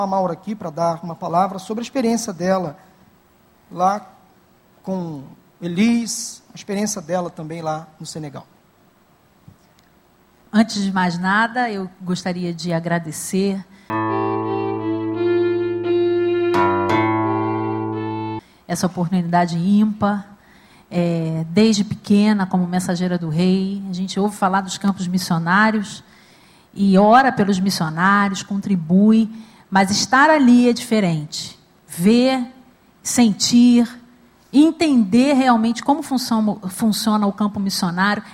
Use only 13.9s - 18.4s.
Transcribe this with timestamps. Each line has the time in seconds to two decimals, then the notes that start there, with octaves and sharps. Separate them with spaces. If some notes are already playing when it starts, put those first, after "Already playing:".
Already playing: A2
14.09 G4
14.45 G4
14.80 E4
15.15 F4
15.84 F4
16.54 G2
16.89 A2
17.24 G4
17.94 A4